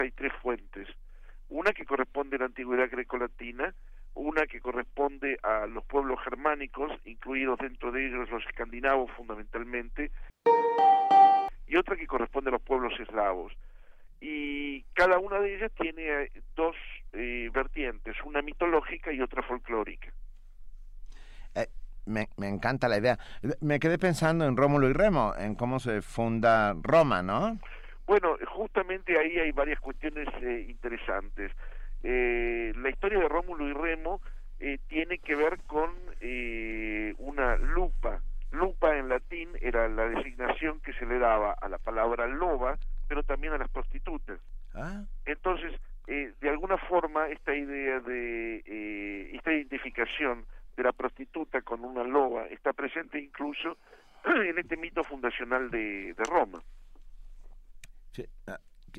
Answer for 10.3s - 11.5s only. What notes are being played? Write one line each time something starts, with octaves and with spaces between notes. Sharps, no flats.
A#4
G4
G4